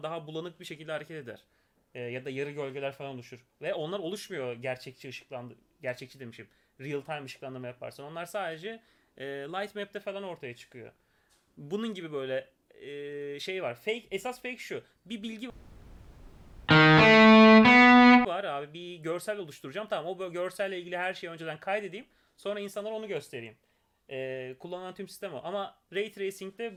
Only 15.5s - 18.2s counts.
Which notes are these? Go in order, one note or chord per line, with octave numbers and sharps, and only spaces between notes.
D#3
A3
B3